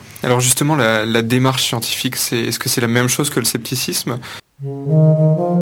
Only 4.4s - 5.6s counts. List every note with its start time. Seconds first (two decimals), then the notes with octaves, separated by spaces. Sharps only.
4.59 C#3
4.87 D#3
5.16 D#3
5.36 F3